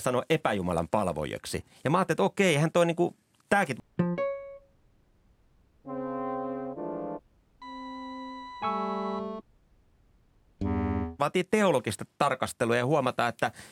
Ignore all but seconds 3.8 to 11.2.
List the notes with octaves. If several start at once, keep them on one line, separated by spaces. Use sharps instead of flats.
F3
C#5
C#3 C4
E3 F3 G#3 A3 D4 F4
C4 B5
G3 A3 G#5 C#6 E6
E2 G2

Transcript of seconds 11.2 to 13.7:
vaatii teologista tarkastelua ja huomata, että